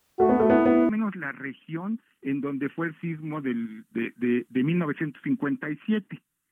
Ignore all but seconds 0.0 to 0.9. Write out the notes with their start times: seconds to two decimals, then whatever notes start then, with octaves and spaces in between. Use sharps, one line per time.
0.19 A3 F#4
0.29 B3
0.40 A3
0.50 B3 E4
0.65 B3